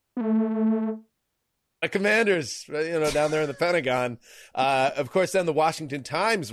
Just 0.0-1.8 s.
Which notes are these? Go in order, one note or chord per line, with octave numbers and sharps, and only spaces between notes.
B3
A3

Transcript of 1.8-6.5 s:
of commanders, you know, down there in the Pentagon. Uh, of course, then the Washington Times